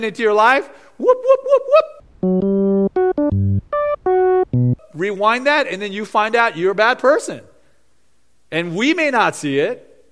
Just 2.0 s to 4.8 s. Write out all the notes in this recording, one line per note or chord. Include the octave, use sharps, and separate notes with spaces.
F#3
G3
F#4
D4
G2
D5
F#4
B2